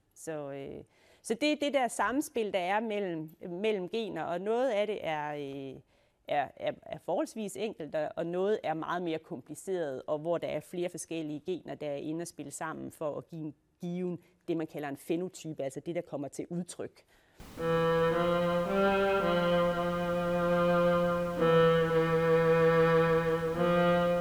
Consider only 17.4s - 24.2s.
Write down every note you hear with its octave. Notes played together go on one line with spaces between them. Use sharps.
E3
F3
G3
F3
F3
E3
E3
F3